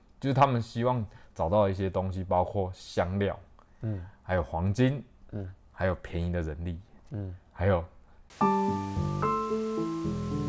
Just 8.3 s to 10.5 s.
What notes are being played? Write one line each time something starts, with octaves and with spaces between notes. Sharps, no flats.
G3 A5 D6
G2
G1
A3 C6 E6
A3
E3
E1
D3